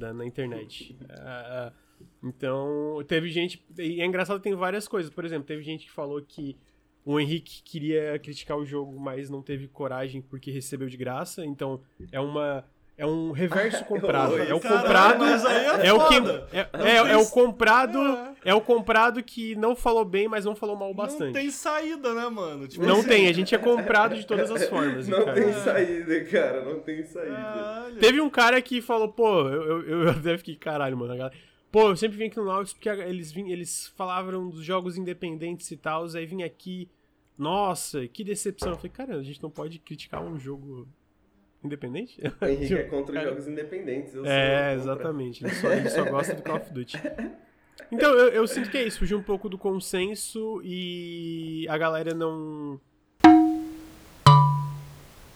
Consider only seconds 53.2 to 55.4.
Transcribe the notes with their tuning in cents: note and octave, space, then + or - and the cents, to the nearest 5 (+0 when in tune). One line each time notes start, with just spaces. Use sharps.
D#4 +30 F#5 -40
D3 -35 B5 +0 D6 +0